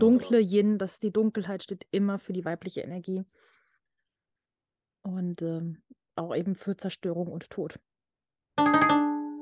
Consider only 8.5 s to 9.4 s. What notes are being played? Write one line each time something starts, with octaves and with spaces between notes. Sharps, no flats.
D4
G#4
D#4
G#4
D4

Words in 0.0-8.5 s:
dunkle Yin, das die Dunkelheit steht immer für die weibliche Energie. Und ähm, auch eben für Zerstörung und Tod.